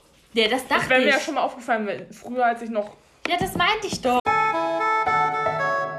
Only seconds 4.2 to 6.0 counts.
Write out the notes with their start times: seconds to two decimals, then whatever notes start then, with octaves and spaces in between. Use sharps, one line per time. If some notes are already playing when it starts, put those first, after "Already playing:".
4.26 A4 G#5
4.53 E4
4.80 A4
5.06 A4 F#5
5.32 A4
5.46 E5
5.59 C#5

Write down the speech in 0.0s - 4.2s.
Ja, das Das dachte wäre mir ich. ja schon mal aufgefallen, weil früher, als ich noch ja, das meinte ich doch.